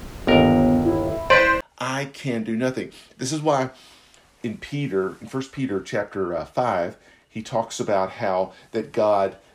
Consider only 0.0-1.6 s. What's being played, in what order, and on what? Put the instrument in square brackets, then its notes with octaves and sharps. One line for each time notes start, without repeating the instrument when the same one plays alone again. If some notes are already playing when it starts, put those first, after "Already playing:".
[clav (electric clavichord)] G1 D#2 A#4 [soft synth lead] B3
[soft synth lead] E4
[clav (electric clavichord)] B4 D5 [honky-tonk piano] C5